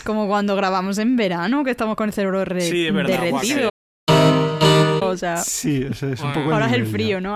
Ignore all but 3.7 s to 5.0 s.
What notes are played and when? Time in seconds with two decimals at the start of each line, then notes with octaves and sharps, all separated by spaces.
4.08 C3 D#3 G3
4.61 D#3 G3 D4